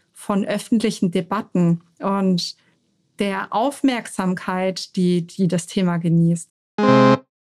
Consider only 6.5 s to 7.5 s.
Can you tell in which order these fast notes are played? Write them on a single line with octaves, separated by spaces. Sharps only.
G#3 C4 C3